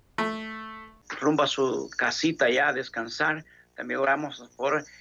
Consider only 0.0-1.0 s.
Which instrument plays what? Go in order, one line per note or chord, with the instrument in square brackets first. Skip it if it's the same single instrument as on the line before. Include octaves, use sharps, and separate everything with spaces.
[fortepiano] A3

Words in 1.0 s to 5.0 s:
rumbo a su casita ya a descansar. También oramos por